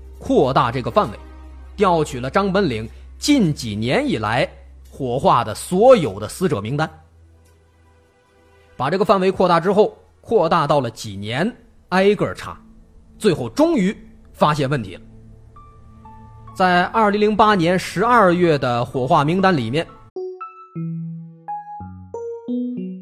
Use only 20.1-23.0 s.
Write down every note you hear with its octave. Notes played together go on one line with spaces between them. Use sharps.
F#4
E6
E3
G#5
F#2
A#4
B3
F#3